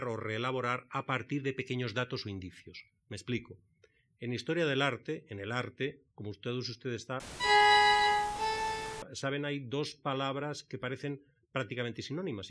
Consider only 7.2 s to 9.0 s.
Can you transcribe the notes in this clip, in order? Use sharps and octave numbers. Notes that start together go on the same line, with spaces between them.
G#4 B5
A4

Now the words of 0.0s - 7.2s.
o reelaborar a partir de pequeños datos o indicios. Me explico. En historia del arte, en el arte, como todos ustedes